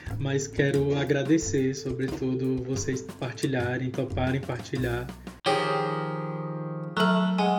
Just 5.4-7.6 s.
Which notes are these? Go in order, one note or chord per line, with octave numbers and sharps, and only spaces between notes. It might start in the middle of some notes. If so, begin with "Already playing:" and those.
D#3 F3 G4 G#4 C#5 G5
F#3 A3 A4 A#5 F6
G#3 F#5 G#5